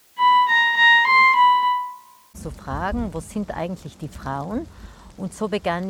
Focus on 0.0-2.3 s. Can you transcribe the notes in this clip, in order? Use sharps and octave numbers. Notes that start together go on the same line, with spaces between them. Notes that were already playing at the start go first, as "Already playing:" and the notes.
B5
A#5
A#5
C6
B5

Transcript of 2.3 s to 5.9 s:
zu fragen, wo sind eigentlich die Frauen? Und so begann